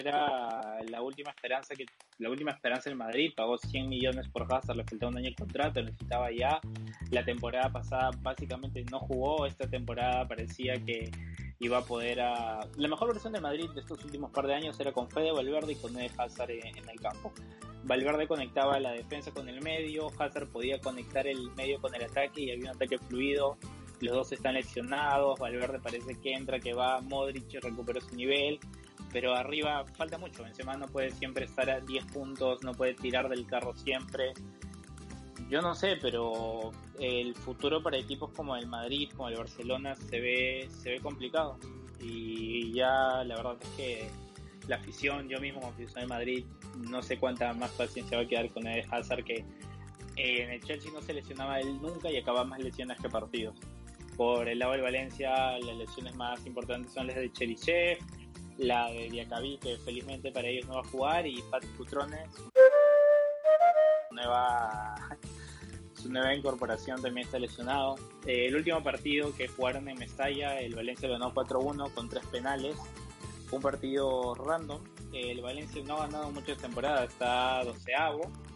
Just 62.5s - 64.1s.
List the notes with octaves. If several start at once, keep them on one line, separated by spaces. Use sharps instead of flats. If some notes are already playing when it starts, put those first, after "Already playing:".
C5
D5
D#5
F5
D#5